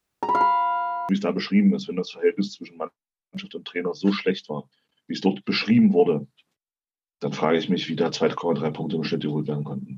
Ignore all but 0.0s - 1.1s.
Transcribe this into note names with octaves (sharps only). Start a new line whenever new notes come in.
A#5
B5
F5
B5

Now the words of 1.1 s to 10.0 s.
wie es da beschrieben ist, wenn das Verhältnis zwischen Mannschaft und Trainer so schlecht war, wie es dort beschrieben wurde, dann frage ich mich, wie da 2,3 Punkte im Schnitt geholt werden konnten.